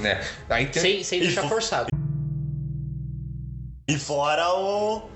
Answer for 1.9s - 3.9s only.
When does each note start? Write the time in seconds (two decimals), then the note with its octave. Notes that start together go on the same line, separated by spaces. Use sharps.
1.92 B1 D3 E3